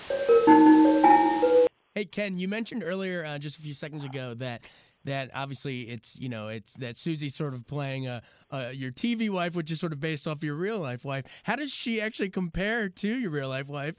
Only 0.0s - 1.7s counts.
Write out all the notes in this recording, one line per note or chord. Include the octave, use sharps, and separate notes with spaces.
C#5
A#4
D#4
D#4
C#5
E4 G#5
E4
B4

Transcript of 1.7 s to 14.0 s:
Hey Ken, you mentioned earlier uh, just a few seconds ago that that obviously it's you know it's that Suzy's sort of playing uh, uh, your TV wife, which is sort of based off your real life wife. How does she actually compare to your real life wife?